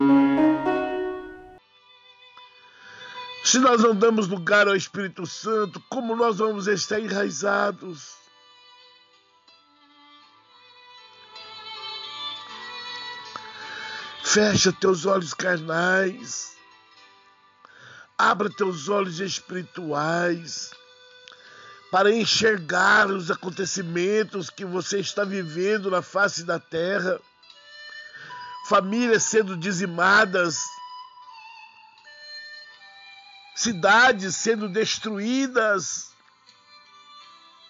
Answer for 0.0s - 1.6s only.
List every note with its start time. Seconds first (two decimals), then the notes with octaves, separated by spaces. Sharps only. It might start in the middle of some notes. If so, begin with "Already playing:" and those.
Already playing: C#3
0.09 C#4
0.38 D#4
0.66 F#4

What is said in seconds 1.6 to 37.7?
se nós não damos lugar ao Espírito Santo, como nós vamos estar enraizados? Fecha teus olhos carnais. Abra teus olhos espirituais para enxergar os acontecimentos que você está vivendo na face da terra. Famílias sendo dizimadas, cidades sendo destruídas.